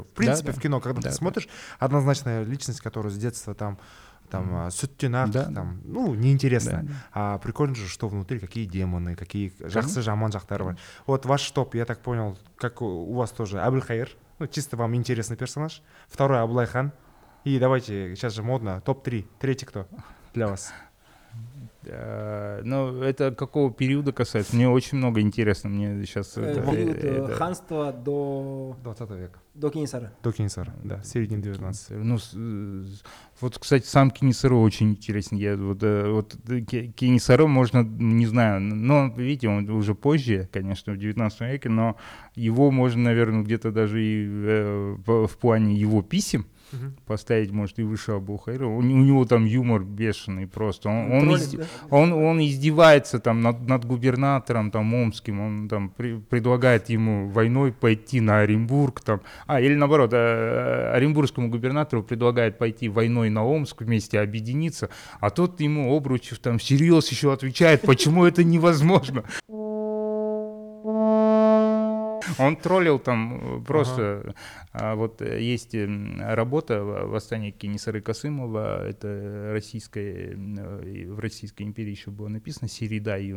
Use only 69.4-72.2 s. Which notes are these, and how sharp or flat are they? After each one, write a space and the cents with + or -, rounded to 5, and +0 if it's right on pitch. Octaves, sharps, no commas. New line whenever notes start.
A3 -45
A3 -15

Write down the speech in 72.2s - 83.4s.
Он троллил там э, просто. А вот э, есть работа «Восстание Кенисары Касымова», это российская, э, в Российской империи еще было написано, Середа ее